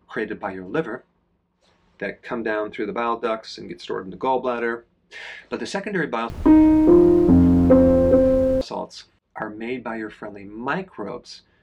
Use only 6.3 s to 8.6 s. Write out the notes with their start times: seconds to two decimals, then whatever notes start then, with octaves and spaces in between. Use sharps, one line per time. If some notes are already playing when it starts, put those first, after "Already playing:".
6.46 D#4
6.87 F3
7.28 F2
7.70 C4
8.11 C4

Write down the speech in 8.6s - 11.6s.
salts are made by your friendly microbes.